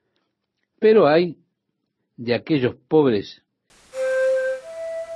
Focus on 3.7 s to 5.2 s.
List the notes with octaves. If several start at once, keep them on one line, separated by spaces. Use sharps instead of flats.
C5
E5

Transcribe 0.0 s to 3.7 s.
Pero hay de aquellos pobres